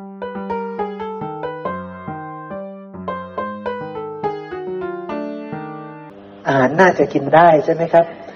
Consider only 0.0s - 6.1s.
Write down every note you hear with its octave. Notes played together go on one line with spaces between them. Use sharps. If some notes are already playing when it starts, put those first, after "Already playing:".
Already playing: G3
B4
G3
A#4
G3 G#4
A4
D#3 A4
B4
F#2 C5
D#3
G3 D5
F#2
C5
G#2 C5
B4
D#3
A4
D#3 G#4
F#4
F#3
F4
A3 D4
D#3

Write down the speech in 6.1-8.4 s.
อาหารน่าจะกินได้ใช่ไหมครับ